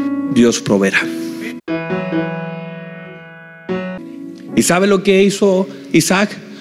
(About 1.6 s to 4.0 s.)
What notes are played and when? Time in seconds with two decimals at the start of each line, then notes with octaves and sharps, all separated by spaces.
1.68 E3
1.90 F#3
2.12 E3
3.69 F#3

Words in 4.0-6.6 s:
¿Y sabe lo que hizo Isaac?